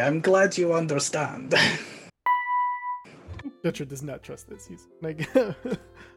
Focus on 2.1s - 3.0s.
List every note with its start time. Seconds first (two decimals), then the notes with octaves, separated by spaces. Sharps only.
2.26 B5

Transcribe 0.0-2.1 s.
I'm glad you understand.